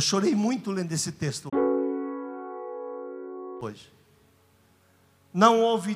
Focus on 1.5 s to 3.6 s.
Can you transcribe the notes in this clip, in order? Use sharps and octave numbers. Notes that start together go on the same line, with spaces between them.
C#4 F#4 A4 B4